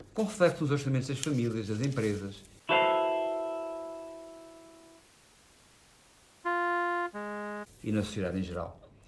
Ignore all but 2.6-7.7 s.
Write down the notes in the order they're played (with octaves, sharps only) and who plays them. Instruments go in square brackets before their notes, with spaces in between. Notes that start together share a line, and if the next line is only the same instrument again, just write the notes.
[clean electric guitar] E4 F#4 A4 B4 C5 F5
[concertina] F4
G#3